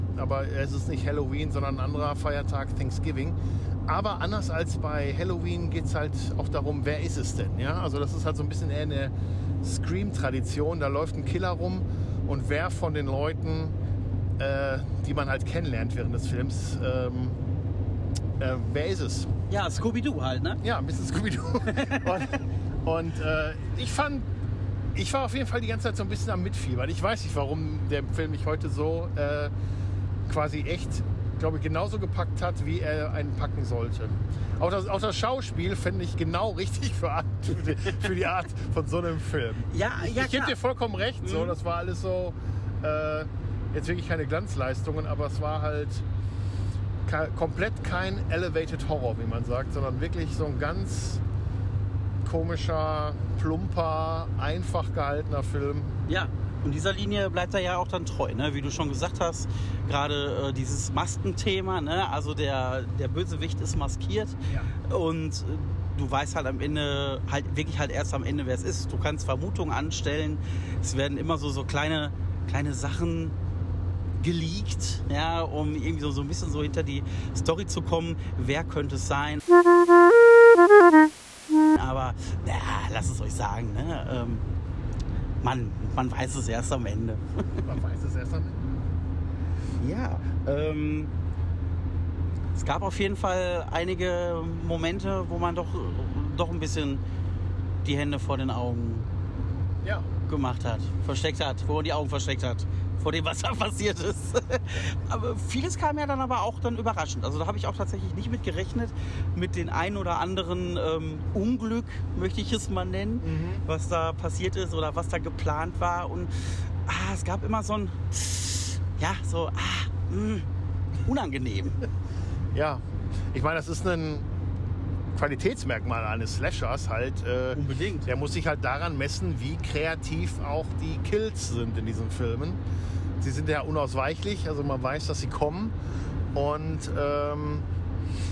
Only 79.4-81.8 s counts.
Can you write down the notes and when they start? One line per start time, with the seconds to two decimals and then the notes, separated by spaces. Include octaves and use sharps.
79.49 F4
79.64 F4
79.87 F4
80.10 A#4
80.56 F4
80.68 G#4
80.80 F4
80.91 D#4
81.50 D#4